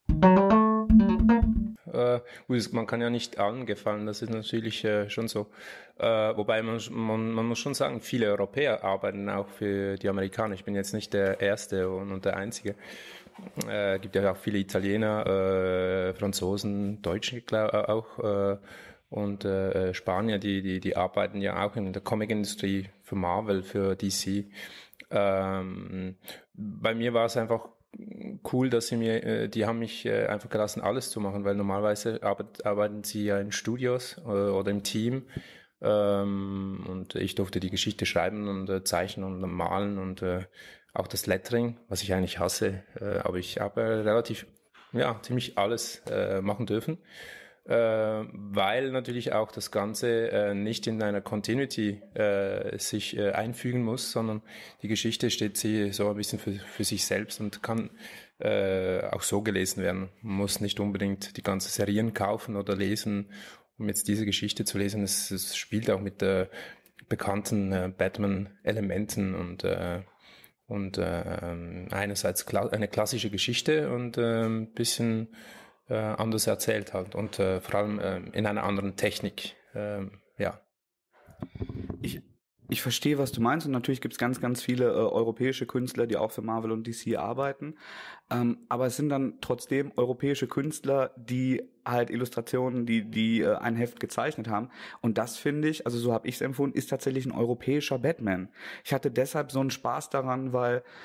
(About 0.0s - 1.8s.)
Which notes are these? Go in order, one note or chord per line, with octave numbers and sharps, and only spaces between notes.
D#3
F#3
G3
A3
A3
G3
F#3
A3
A#3
A3
G3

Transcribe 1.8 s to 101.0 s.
äh, man kann ja nicht allen gefallen, das ist natürlich äh, schon so. Äh, wobei man, man, man muss schon sagen, viele Europäer arbeiten auch für die Amerikaner. Ich bin jetzt nicht der Erste und, und der Einzige. Äh, gibt ja auch viele Italiener, äh, Franzosen, Deutsche glaub, äh, auch äh, und äh, Spanier, die, die, die arbeiten ja auch in der Comic-Industrie für Marvel, für DC. Ähm, bei mir war es einfach cool, dass sie mir, äh, die haben mich äh, einfach gelassen, alles zu machen, weil normalerweise arbeit, arbeiten sie ja in Studios äh, oder im Team ähm, und ich durfte die Geschichte schreiben und äh, zeichnen und malen und äh, auch das Lettering, was ich eigentlich hasse, äh, aber ich habe relativ, ja, ziemlich alles äh, machen dürfen. äh, weil natürlich auch das Ganze äh, nicht in einer Continuity äh, sich äh, einfügen muss, sondern die Geschichte steht sie so ein bisschen für, für sich selbst und kann äh, auch so gelesen werden. Man muss nicht unbedingt die ganze Serien kaufen oder lesen, um jetzt diese Geschichte zu lesen. Es, es spielt auch mit äh, bekannten äh, Batman-Elementen und äh, und äh, einerseits kla eine klassische Geschichte und äh, ein bisschen äh, anders erzählt hat und äh, vor allem äh, in einer anderen Technik. Äh, ja. Ich, ich verstehe, was du meinst und natürlich gibt es ganz, ganz viele äh, europäische Künstler, die auch für Marvel und DC arbeiten. Ähm, aber es sind dann trotzdem europäische Künstler, die halt Illustrationen, die die äh, ein Heft gezeichnet haben. Und das finde ich, also so habe ich es empfunden, ist tatsächlich ein europäischer Batman. Ich hatte deshalb so einen Spaß daran, weil